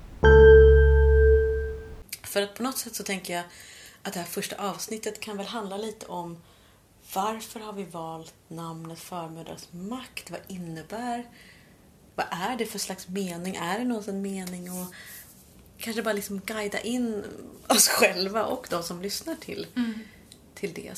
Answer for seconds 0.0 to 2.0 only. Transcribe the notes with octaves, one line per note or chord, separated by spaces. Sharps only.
C#2 A4 G6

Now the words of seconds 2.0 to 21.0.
För att på något sätt så tänker jag att det här första avsnittet kan väl handla lite om varför har vi valt namnet Förmödrars makt? Vad innebär? Vad är det för slags mening? Är det någon mening? Och kanske bara liksom guida in oss själva och de som lyssnar till, till det.